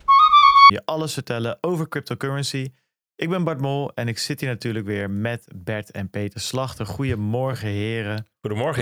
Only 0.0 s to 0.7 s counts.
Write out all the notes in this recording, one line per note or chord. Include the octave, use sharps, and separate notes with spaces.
C#6
D#6
D6
C#6
C#6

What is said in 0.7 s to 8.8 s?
je alles vertellen over cryptocurrency. Ik ben Bart Mol en ik zit hier natuurlijk weer met Bert en Peter Slachter. Goedemorgen heren. Goedemorgen,